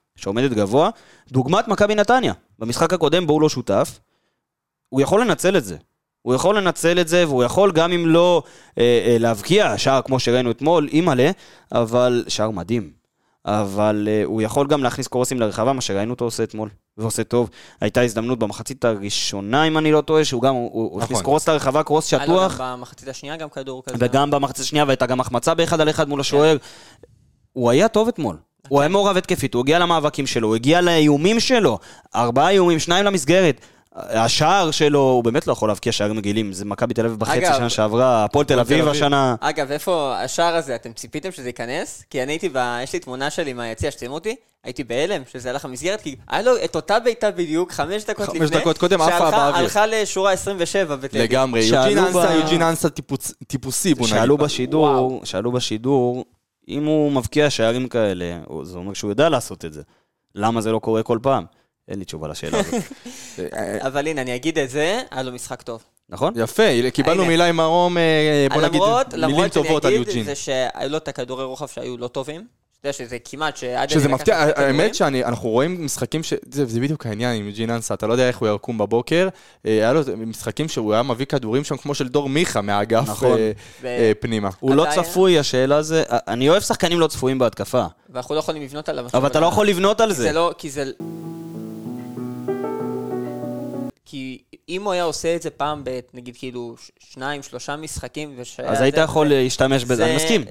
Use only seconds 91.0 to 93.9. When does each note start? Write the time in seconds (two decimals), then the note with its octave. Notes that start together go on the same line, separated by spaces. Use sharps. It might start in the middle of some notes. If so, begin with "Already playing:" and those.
Already playing: A2 E3 F#4
91.23 E3
91.54 A2
91.85 B2
92.17 B2
92.48 B2 G4
92.64 A4
92.80 B2 A4
92.95 G4
93.10 B2 F#4
93.26 D4
93.42 B2 D4
93.58 C#4
93.73 B2 C#4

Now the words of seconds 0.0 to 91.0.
שעומדת גבוה, דוגמת מכבי נתניה, במשחק הקודם בו הוא לא שותף, הוא יכול לנצל את זה. הוא יכול לנצל את זה, והוא יכול גם אם לא אה, אה, להבקיע שער כמו שראינו אתמול, אימא'לה, אבל שער מדהים. אבל אה, הוא יכול גם להכניס קורסים לרחבה, מה שראינו אותו עושה אתמול, ועושה טוב. הייתה הזדמנות במחצית הראשונה, אם אני לא טועה, שהוא גם, הוא, הוא נכון. הכניס קרוס לרחבה, קרוס היה לו שטוח. גם במחצית השנייה גם כדור כזה. וגם במחצית השנייה, והייתה גם החמצה באחד על אחד מול השוער. הוא היה טוב אתמול. הוא היה מעורב התקפית, הוא הגיע למאבקים שלו, הוא הגיע לאיומים שלו. ארבעה איומים, שניים למסגרת. השער שלו, הוא באמת לא יכול להבקיע שערים מגעילים. זה מכבי תל אביב בחצי שנה שעברה, הפועל תל אביב אביב. השנה. אגב, איפה השער הזה, אתם ציפיתם שזה ייכנס? כי אני הייתי ב... יש לי תמונה שלי מהיציע שצילמו אותי, הייתי בהלם שזה הלך למסגרת, כי היה לו את אותה בעיטה בדיוק, חמש דקות חמש לפני, דקות קודם, עפה שהלכה- באוויר. הלכה לשורה 27 בטדי. לגמרי. שאלו יוג'ין אנסה, יוג'ין אנסה טיפוס- טיפוסי, בוא נגיד. שאלו בשידור, שאלו בשידור, אם הוא מבקיע שערים כאלה, זה אומר שהוא יודע לעשות את זה. למה זה לא קורה כל פעם? אין לי תשובה לשאלה הזאת. אבל הנה, אני אגיד את זה, היה לו משחק טוב. נכון? יפה, קיבלנו. מילה עם מרום, אה, בוא נגיד, למרות, מילים למרות טובות על שאני יוג'ין. אגיד, זה שהיו לו את הכדורי רוחב שהיו לא טובים, יודע שזה כמעט שעד... שזה מפתיע, האמת שאנחנו רואים משחקים ש... זה, זה בדיוק העניין עם ג'ין אנסה, אתה לא יודע איך הוא יקום בבוקר. אה, היה לו משחקים שהוא היה מביא כדורים שם כמו של דור מיכה מהאגף נכון. אה, ו- אה, פנימה. הוא לא צפוי, השאלה זה... אני אוהב שחקנים לא צפויים בהתקפה, ואנחנו לא יכולים לבנות עליו. אבל אתה לא יכול לבנות על זה זה. לא, כי זה,